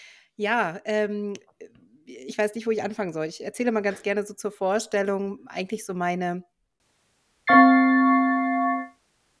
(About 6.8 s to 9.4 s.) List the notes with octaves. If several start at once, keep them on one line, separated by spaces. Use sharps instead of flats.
C4 F5 C#6 A6 C7